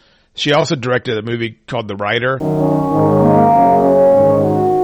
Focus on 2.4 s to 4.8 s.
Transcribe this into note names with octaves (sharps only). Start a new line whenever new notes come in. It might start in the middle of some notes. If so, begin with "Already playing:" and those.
Already playing: F#2 D#3
C#4
G#2 D#3
A#3
F#2 C#3
C#4
G#2 D#3
F#4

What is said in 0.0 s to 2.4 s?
She also directed a movie called The Rider.